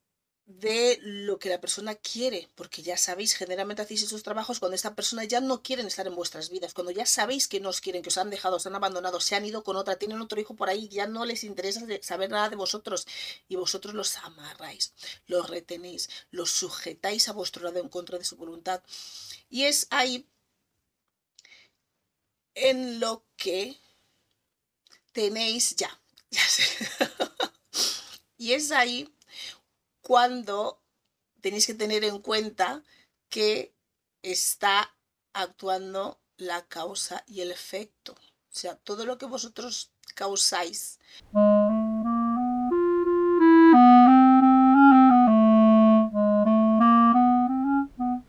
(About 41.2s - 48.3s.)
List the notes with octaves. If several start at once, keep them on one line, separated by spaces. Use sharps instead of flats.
G#3
A3
A#3
B3
F4
F4
E4
B3
C4
C4
C#4
C4
B3
A3
G#3
A3
A#3
B3
C4
C#4
B3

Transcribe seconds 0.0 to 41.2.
de lo que la persona quiere, porque ya sabéis, generalmente hacéis esos trabajos cuando esta persona ya no quieren estar en vuestras vidas, cuando ya sabéis que no os quieren, que os han dejado, os han abandonado, se han ido con otra, tienen otro hijo por ahí, ya no les interesa saber nada de vosotros y vosotros los amarráis, los retenéis, los sujetáis a vuestro lado en contra de su voluntad. Y es ahí en lo que tenéis ya, ya sé. y es ahí cuando tenéis que tener en cuenta que está actuando la causa y el efecto. O sea, todo lo que vosotros causáis